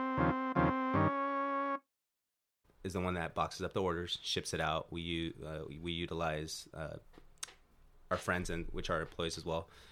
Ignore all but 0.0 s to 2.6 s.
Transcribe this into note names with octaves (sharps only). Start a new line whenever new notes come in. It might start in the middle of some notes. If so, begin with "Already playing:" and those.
Already playing: C4
D#2 C#3 F3
D#2 C#3 F3 C4
G2 D#3 C#4